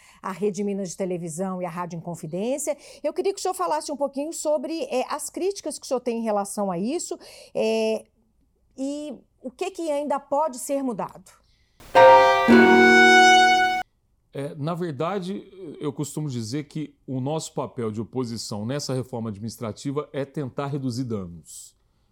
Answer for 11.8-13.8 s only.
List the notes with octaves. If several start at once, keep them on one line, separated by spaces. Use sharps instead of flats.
G4 C5 F5 A#5
A#3 E4 F#4 F#5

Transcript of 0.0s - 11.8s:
a Rede Minas de Televisão e a Rádio Inconfidência. Eu queria que o senhor falasse um pouquinho sobre é, as críticas que o senhor tem em relação a isso é, e o que, que ainda pode ser mudado.